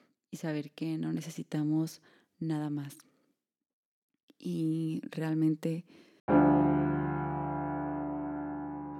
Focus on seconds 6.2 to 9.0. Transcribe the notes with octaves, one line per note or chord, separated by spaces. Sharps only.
D2 D3 F3 G3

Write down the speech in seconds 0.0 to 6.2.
y saber que no necesitamos nada más. Y realmente